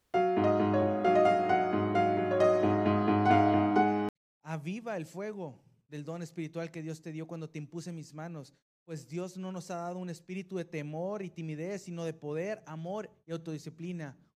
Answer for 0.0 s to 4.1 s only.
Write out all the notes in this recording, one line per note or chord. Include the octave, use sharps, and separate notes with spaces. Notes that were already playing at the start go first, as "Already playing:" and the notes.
F#3 F5
G#2
D#5
G#2
C#5
G#2
F#3 F5
D#5
F#3 F5
F#3 F#5
G#2
F#3 F5
F#3
C#5
F#3 D#5
G#2
G#2
G#2
F#5
G#2 F5
G#2
G#3 F#5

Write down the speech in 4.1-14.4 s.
aviva el fuego del don espiritual que Dios te dio cuando te impuse mis manos. Pues Dios no nos ha dado un espíritu de temor y timidez, sino de poder, amor y autodisciplina,